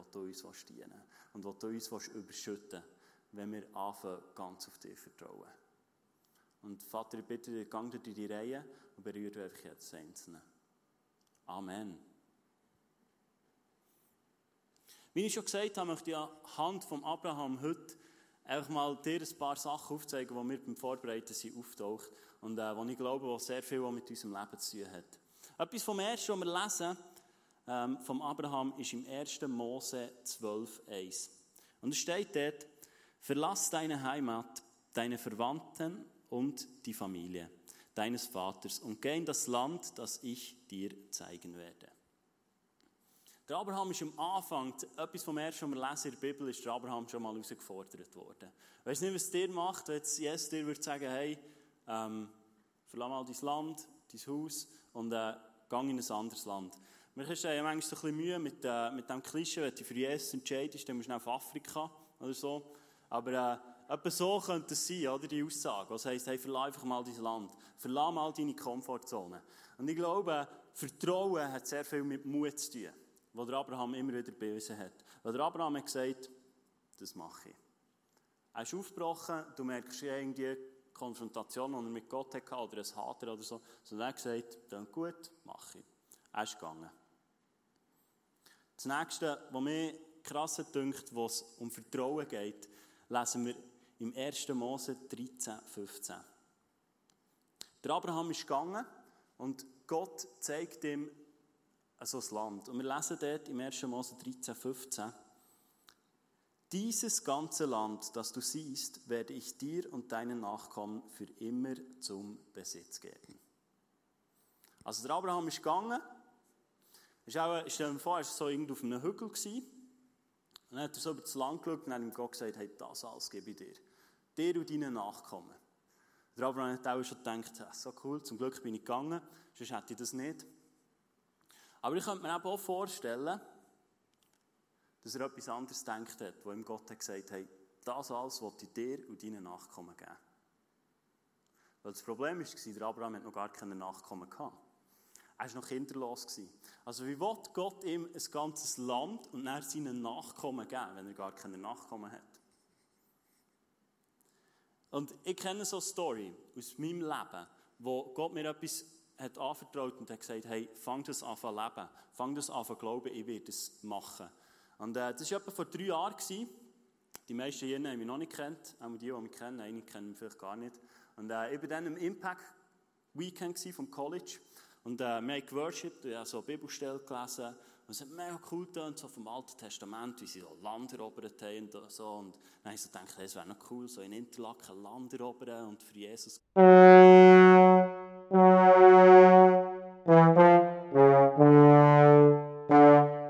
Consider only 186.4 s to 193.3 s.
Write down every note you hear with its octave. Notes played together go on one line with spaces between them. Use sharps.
F#3
F#3
E3
F3
C#3
D3
D3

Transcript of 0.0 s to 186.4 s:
was du uns dienen willst und was du uns überschütten willst, wenn wir anfangen, ganz auf dich vertrauen. Und Vater, ich bitte dich, gang durch die Reihe und berühre einfach jetzt Einzelne. Amen. Wie ich schon gesagt habe, möchte ich anhand von Abraham heute einfach mal dir ein paar Sachen aufzeigen, die mir beim Vorbereiten sind, auftaucht und äh, ich glaube, die sehr viel mit unserem Leben zu tun hat. Etwas vom Ersten, was wir lesen, ähm, vom Abraham, ist im 1. Mose 12,1. Und es steht dort, verlass deine Heimat, deine Verwandten und die Familie deines Vaters und geh in das Land, das ich dir zeigen werde. Der Abraham ist am Anfang, etwas vom ersten, was wir lesen in der Bibel, ist der Abraham schon mal herausgefordert worden. Ich weiß nicht, was dir macht, wenn jetzt Jesus dir würde sagen, hey, ähm, verlass mal dein Land, dein Haus und äh, geh in ein anderes Land. Mir ist ja manchmal so ein bisschen Mühe mit, äh, mit dem Klischee, wenn du für Jesus entscheidest, dann musst du auf Afrika oder so. Aber äh, etwa so könnte es sein, oder, die Aussage. Das heisst, hey, verlass einfach mal dein Land. Verlass mal deine Komfortzone. Und ich glaube, Vertrauen hat sehr viel mit Mut zu tun, was der Abraham immer wieder bewiesen hat. Weil der Abraham hat gesagt, das mache ich. Er ist aufgebrochen, du merkst irgendwie Konfrontation, die er mit Gott hatte, oder ein Hater oder so. So er hat gesagt, dann gut, mache ich. Er ist gegangen. Das nächste, was mir krass dünkt, wo es um Vertrauen geht, lesen wir im 1. Mose 13, 15. Der Abraham ist gegangen und Gott zeigt ihm so das Land. Und wir lesen dort im 1. Mose 13, 15. Dieses ganze Land, das du siehst, werde ich dir und deinen Nachkommen für immer zum Besitz geben. Also der Abraham ist gegangen. Ist auch, stell dir vor, er war so irgendwo auf einem Hügel. Gewesen. Und dann hat er so über das Land geschaut und hat ihm Gott gesagt, hey, das alles gebe ich dir. Dir und deinen Nachkommen. Der Abraham hat auch schon gedacht, ja, so cool, zum Glück bin ich gegangen, sonst hätte ich das nicht. Aber ich könnte mir auch vorstellen, dass er etwas anderes gedacht hat, wo ihm Gott hat gesagt hey, das alles wollte ich dir und deinen Nachkommen geben. Weil das Problem war, der Abraham hat noch gar keine Nachkommen gehabt. Er war noch kinderlos. Also wie will Gott ihm ein ganzes Land und dann seinen Nachkommen geben, wenn er gar keine Nachkommen hat? Und ich kenne so eine Story aus meinem Leben, wo Gott mir etwas hat anvertraut und hat gesagt, hey, fang das an zu leben, fang das an zu glauben, ich werde es machen. Und äh, das war etwa vor drei Jahren. Gewesen. die meisten hier haben mich noch nicht kennt, auch die, die mich kennen, einige kennen mich vielleicht gar nicht. Und äh, ich war dann im Impact Weekend vom College und äh, wir haben geworshipped, ich habe so Bibelstelle gelesen und es hat mega cool getan, so vom Alten Testament, wie sie so Land erobert haben und so. Und dann habe ich so gedacht, es wäre noch cool, so in Interlaken Land erobern und für Jesus